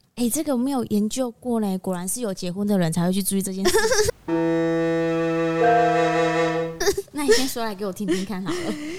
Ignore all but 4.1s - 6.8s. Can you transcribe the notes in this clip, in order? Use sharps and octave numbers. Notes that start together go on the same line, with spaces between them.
E3 E4
A#4 F5 G6